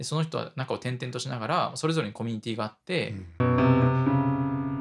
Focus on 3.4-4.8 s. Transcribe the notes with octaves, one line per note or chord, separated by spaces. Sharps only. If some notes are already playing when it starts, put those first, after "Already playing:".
Already playing: F#2 B2
C3
C3
C#3